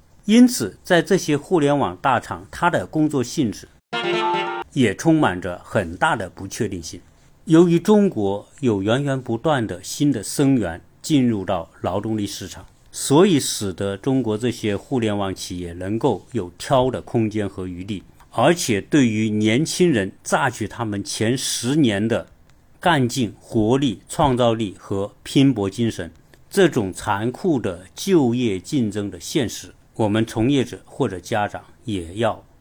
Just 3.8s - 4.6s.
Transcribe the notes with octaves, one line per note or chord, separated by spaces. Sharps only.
A#3 F4
G3
A3
G4
G3
A#4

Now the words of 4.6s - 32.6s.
也充满着很大的不确定性。由于中国有源源不断的新的生源进入到劳动力市场，所以使得中国这些互联网企业能够有挑的空间和余地，而且对于年轻人榨取他们前十年的干劲、活力、创造力和拼搏精神，这种残酷的就业竞争的现实，我们从业者或者家长也要